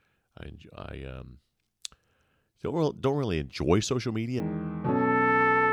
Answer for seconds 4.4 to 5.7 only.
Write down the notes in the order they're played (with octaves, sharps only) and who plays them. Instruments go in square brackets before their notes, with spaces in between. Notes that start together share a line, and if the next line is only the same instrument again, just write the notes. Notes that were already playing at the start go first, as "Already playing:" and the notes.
Already playing: [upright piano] E2 D#3 G#3
[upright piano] B2 F#3 C#4 [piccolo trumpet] A4